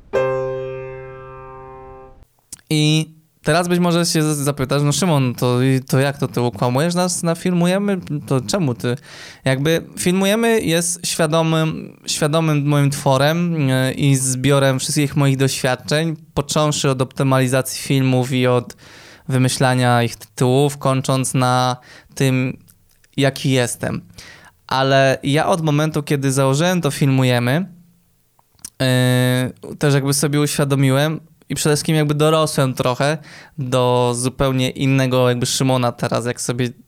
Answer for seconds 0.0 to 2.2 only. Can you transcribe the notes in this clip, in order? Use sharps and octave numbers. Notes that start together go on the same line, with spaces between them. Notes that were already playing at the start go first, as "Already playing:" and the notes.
C3 C5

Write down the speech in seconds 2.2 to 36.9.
I Teraz być może się zapytasz, no Szymon, to, to jak to, ty ukłamujesz nas na filmujemy? To czemu ty? Jakby filmujemy jest świadomym, świadomym moim tworem e, i zbiorem wszystkich moich doświadczeń, począwszy od optymalizacji filmów i od wymyślania ich tytułów, kończąc na tym, jaki jestem. Ale ja od momentu, kiedy założyłem to filmujemy, yy, też jakby sobie uświadomiłem, i przede wszystkim jakby dorosłem trochę do zupełnie innego jakby Szymona teraz, jak sobie